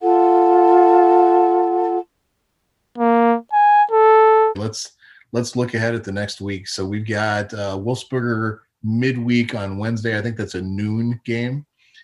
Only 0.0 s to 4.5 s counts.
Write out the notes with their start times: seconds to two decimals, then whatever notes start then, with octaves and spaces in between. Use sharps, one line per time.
0.01 F4 A4 F#5
2.98 A#3
3.52 G#5
3.92 A4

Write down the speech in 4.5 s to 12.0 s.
Let's let's look ahead at the next week. So we've got uh, Wolfsberger midweek on Wednesday. I think that's a noon game,